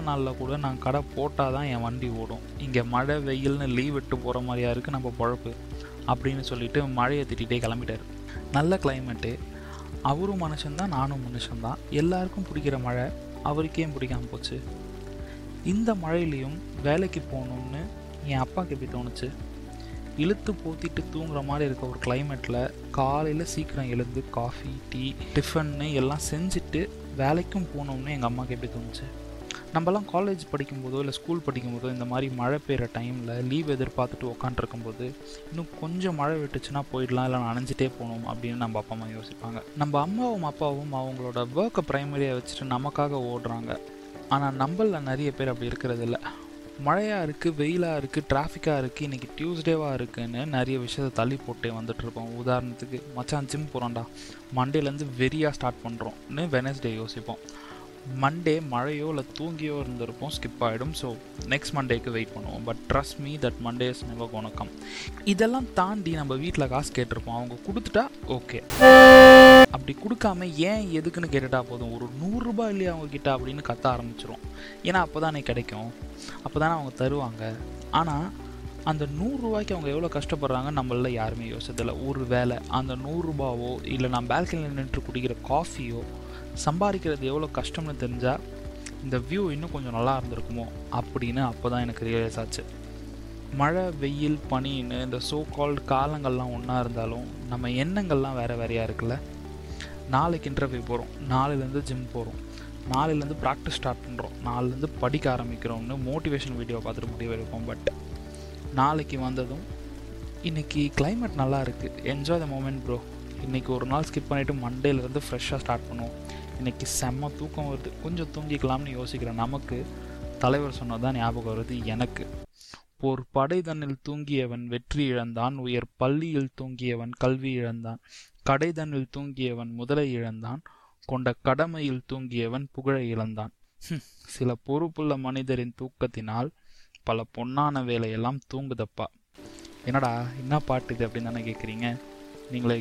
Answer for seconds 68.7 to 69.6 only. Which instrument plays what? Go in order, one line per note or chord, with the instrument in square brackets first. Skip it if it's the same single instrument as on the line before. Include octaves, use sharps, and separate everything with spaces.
[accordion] C4 D5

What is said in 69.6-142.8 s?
அப்படி கொடுக்காம ஏன் எதுக்குன்னு கேட்டுட்டா போதும். ஒரு நூறுரூபா இல்லையா அவங்க கிட்ட அப்படின்னு கத்த ஆரம்பிச்சிரும். ஏன்னா அப்போ தானே கிடைக்கும். அப்போ தானே அவங்க தருவாங்க. ஆனால் அந்த நூறுரூவாய்க்கு அவங்க எவ்வளோ கஷ்டப்படுறாங்க நம்மள யாருமே யோசிச்சதில்லை. ஒரு வேலை அந்த நூறுரூபாவோ இல்லை நான் பால்கனியில் நின்று குடிக்கிற காஃபியோ சம்பாதிக்கிறது எவ்வளோ கஷ்டம்னு தெரிஞ்சால் இந்த வியூ இன்னும் கொஞ்சம் நல்லா இருந்திருக்குமோ அப்படின்னு அப்போ தான் எனக்கு ரியலைஸ் ஆச்சு. மழை வெயில் பனின்னு இந்த சோ கால்டு காலங்கள்லாம் ஒன்றா இருந்தாலும் நம்ம எண்ணங்கள்லாம் வேறு வேறையாக இருக்குல்ல? நாளைக்கு இன்டர்வியூ போகிறோம் நாளையிலேருந்து ஜிம் போகிறோம் நாளையிலேருந்து ப்ராக்டிஸ் ஸ்டார்ட் பண்ணுறோம் நாளையிலேருந்து படிக்க ஆரம்பிக்கிறோம்னு மோட்டிவேஷன் வீடியோ பார்த்துட்டு முடிவு எடுப்போம். பட் நாளைக்கு வந்ததும் இன்றைக்கி கிளைமேட் நல்லா இருக்குது என்ஜாய் த மூமெண்ட் ப்ரோ இன்றைக்கி ஒரு நாள் ஸ்கிப் பண்ணிவிட்டு மண்டேலேருந்து ஃப்ரெஷ்ஷாக ஸ்டார்ட் பண்ணுவோம். இன்றைக்கி செம்ம தூக்கம் வருது. கொஞ்சம் தூங்கிக்கலாம்னு யோசிக்கிற நமக்கு தலைவர் சொன்னதான் ஞாபகம் வருது எனக்கு. போர் படை தன்னில் தூங்கியவன் வெற்றி இழந்தான் உயர் பள்ளியில் தூங்கியவன் கல்வி இழந்தான் கடைதனில் தூங்கியவன் முதலை இழந்தான் கொண்ட கடமையில் தூங்கியவன் புகழை இழந்தான். சில பொறுப்புள்ள மனிதரின் தூக்கத்தினால் பல பொன்னான வேலையெல்லாம் தூங்குதப்பா. என்னடா என்ன பாட்டு இது அப்படின்னு தானே கேட்குறீங்க நீங்களே